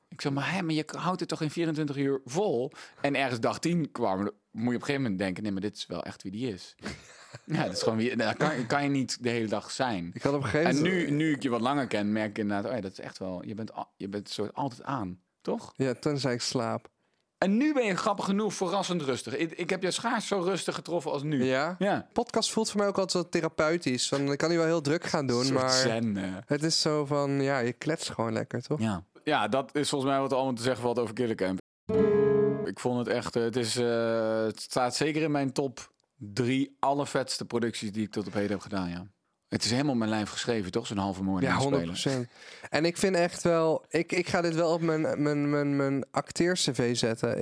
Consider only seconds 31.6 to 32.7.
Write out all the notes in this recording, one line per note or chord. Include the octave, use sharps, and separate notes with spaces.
C#3 G#3 A3